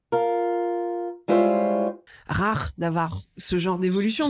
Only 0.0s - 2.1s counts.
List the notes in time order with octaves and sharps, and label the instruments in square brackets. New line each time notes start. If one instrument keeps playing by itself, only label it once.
[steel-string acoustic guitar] F4 A#4
G3 G#3 E4 F4 C5 C#5